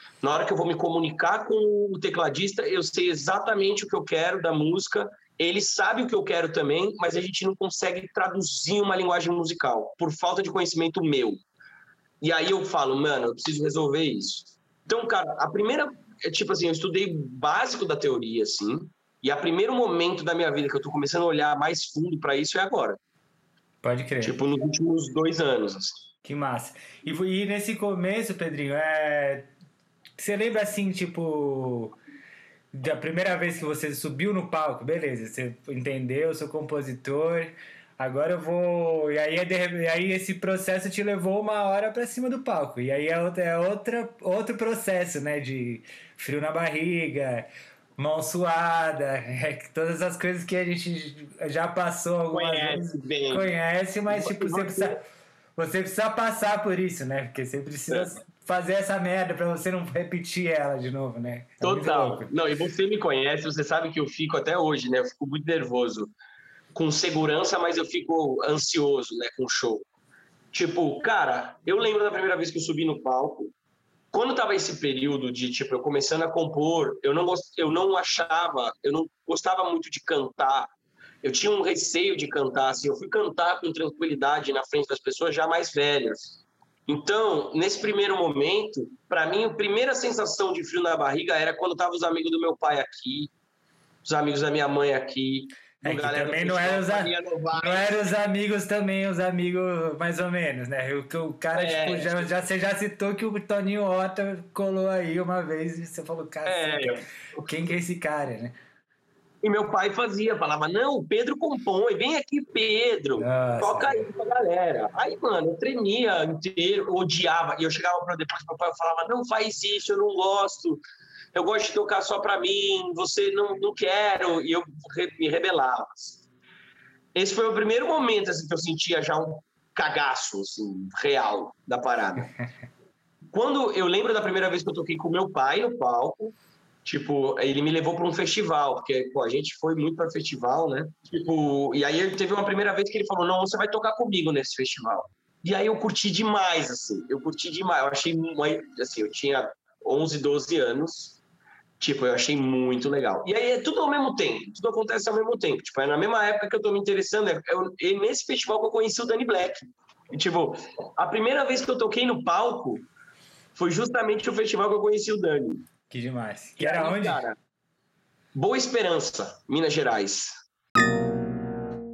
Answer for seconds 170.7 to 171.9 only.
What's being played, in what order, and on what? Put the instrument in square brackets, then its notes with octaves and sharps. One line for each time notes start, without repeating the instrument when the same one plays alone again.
[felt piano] C2 B2 F#3 [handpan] A#3 [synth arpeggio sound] D#6 A6 A#6